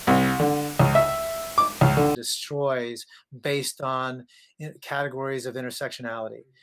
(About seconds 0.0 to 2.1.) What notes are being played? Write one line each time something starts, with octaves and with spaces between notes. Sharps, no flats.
C2
D3
C#2
E5
D6
C#2
D3